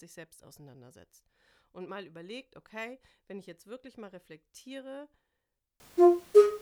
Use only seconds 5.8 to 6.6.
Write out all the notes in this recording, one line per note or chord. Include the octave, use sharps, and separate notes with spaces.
F4
G#4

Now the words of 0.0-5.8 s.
sich selbst auseinandersetzt und mal überlegt, okay, wenn ich jetzt wirklich mal reflektiere,